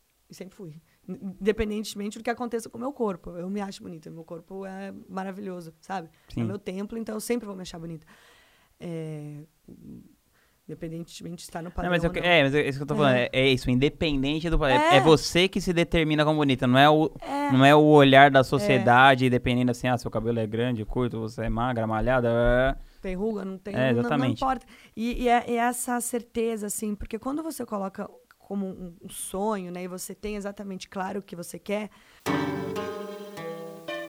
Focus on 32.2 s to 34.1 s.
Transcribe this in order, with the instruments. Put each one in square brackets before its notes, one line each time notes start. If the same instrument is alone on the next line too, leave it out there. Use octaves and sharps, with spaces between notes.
[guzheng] F#2 A#2 G3 [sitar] C#3 F#3 A4
[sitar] G3 [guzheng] G#3
[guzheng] E3
[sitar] E4 D5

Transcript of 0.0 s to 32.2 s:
E sempre fui. Independentemente do que aconteça com o meu corpo. Eu me acho bonita. Meu corpo é maravilhoso, sabe? Sim. É meu templo, então eu sempre vou me achar bonita. É Independentemente de estar no padrão. Não, mas eu, é, mas é isso que eu tô falando. É, é isso, independente do padrão. É. é. você que se determina como bonita, não é o, é. Não é o olhar da sociedade, é. dependendo assim, ah, seu cabelo é grande, curto, você é magra, malhada. É. Tem ruga, não tem. É, exatamente. Não, não importa. E, e, é, essa certeza, assim, porque quando você coloca como um, um sonho, né, e você tem exatamente claro o que você quer,